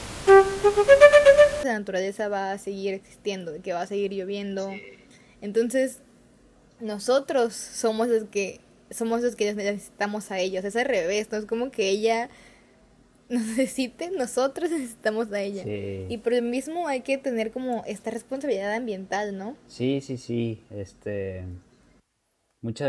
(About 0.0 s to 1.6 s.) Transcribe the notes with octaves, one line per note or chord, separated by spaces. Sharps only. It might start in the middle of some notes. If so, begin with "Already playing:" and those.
G4
G#4
G#4
C#5
D5
D5
C#5
D5